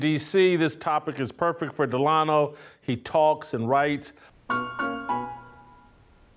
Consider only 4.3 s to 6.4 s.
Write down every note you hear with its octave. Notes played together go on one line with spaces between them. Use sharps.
B2 C#6 F6
A#3 C#4 C#6 F6
B2 G#5 B5